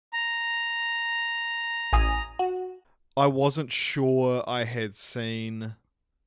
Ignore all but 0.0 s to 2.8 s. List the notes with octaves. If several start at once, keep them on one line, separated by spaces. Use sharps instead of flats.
A#5
A1 G#5 D#6
F#4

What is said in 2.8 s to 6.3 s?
I wasn't sure I had seen